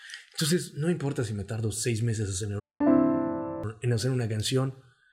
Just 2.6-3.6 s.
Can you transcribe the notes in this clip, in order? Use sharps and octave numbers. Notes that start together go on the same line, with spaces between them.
D4
C4 E4